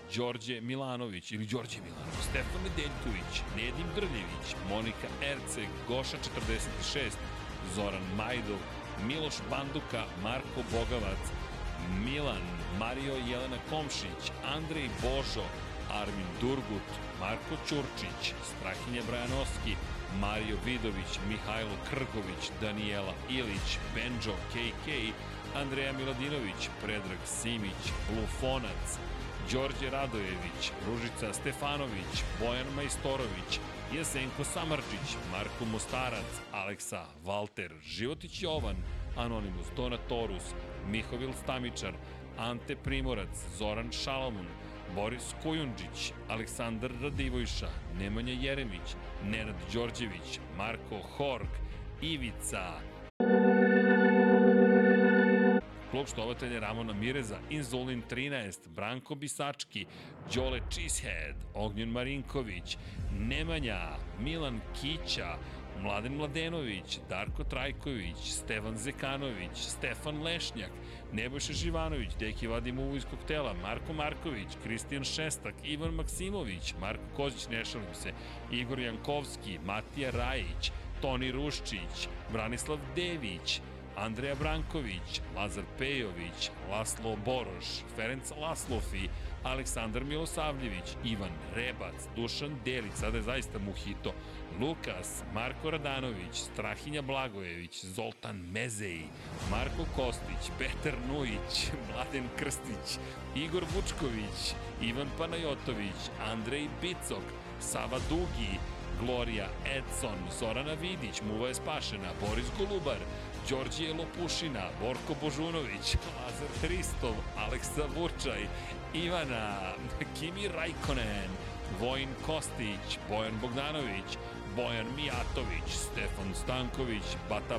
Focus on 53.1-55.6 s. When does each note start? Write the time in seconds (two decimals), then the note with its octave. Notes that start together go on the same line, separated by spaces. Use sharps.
53.20 G3 A#3 B3 F#5 A5